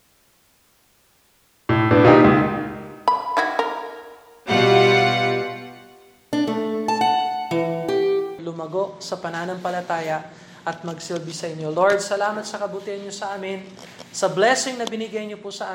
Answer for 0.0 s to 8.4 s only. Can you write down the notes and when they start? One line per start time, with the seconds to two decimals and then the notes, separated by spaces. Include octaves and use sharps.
1.69 A2
1.91 A2 B3 D4
2.04 A#2 D#3 D#4 G4
2.24 C#2
3.08 B5
3.37 D#3 E4 F#4
3.59 A#4
4.48 B2 G3 F4 F#5
6.33 D4
6.47 A3
6.88 A5
7.01 F#5
7.51 E3
7.88 G4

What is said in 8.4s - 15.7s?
na lumago sa pananampalataya at magsilbi sa inyo. Lord, salamat sa kabutihan niyo sa amin, sa blessing na binigay niyo po sa